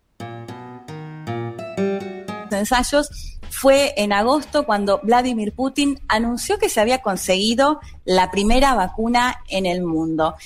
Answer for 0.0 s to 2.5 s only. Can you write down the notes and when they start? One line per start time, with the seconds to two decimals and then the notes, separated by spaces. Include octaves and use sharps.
0.20 A#2
0.48 B2
0.88 D#3
1.27 A#2
1.59 E5
1.77 G3
2.00 F#4
2.28 G#3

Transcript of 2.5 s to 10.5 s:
ensayos fue en agosto cuando Vladimir Putin anunció que se había conseguido la primera vacuna en el mundo.